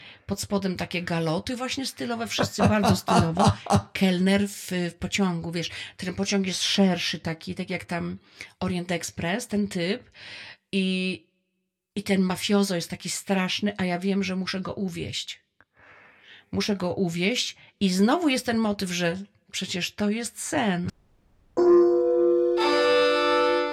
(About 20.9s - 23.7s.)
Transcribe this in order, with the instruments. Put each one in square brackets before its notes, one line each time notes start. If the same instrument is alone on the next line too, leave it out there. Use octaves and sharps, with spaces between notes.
[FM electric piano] F4 B4
[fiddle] D4 A4